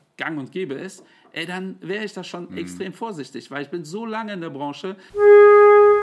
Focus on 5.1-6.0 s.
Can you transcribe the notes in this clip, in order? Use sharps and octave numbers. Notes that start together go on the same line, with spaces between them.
G#4